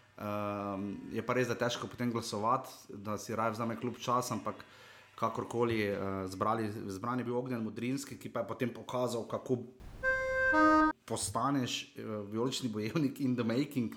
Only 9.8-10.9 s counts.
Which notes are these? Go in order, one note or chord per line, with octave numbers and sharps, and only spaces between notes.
C5
D#4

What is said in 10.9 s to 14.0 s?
postaneš uh, vijolični bojevnik in the making.